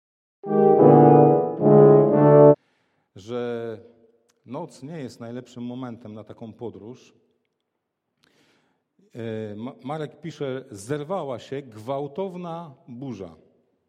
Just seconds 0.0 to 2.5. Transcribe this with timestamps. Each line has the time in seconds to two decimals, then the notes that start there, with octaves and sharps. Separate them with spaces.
0.46 D#3 G#3 G4
0.76 A#2 D3 E3 B3 G#4
1.60 A2 D3 F3 G#3
2.11 D2 D3 A3 D4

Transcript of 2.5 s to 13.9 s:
że noc nie jest najlepszym momentem na taką podróż. E, Marek pisze, zerwała się gwałtowna burza.